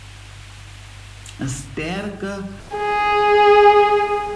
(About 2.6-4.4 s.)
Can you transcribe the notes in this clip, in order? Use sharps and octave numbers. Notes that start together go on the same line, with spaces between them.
G#4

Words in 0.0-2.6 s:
Een sterke